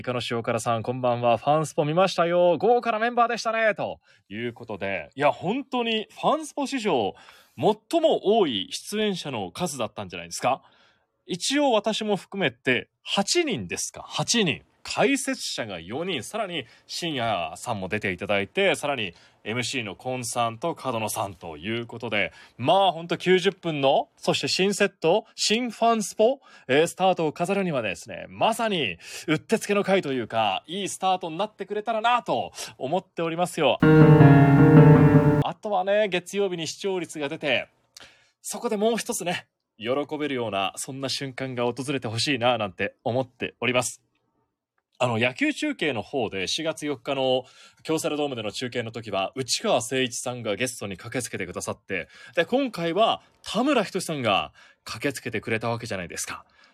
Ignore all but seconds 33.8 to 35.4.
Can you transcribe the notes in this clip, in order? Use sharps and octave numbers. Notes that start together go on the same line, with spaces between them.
D#3
D3
C#3
D#3
D3
D3
D3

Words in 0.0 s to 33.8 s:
イカの塩辛さん、こんばんは。ファンスポ見ましたよ。豪華なメンバーでしたね。ということで、いや、本当にファンスポ史上、最も多い出演者の数だったんじゃないですか。一応私も含めて8人ですか ?8 人。解説者が4人、さらに深夜さんも出ていただいて、さらに MC のコンさんと角野さんということで、まあほんと90分の、そして新セット、新ファンスポ、えースタートを飾るにはですね、まさにうってつけの回というか、いいスタートになってくれたらなと思っておりますよ。